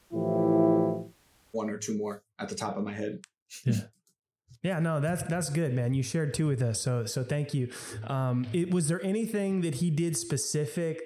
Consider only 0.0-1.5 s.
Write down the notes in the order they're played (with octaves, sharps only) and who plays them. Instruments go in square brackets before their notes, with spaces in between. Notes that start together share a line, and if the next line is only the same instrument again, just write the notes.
[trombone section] A2 E3 F3 E4 G4